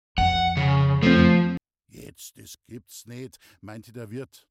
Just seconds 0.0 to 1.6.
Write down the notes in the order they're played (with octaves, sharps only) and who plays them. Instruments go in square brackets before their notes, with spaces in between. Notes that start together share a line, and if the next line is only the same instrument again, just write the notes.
[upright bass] F2 [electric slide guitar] F#5
[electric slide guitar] C#3
[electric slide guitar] F3 [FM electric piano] A3 C4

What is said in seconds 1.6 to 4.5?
Jetzt, das gibt's nicht, meinte der Wirt.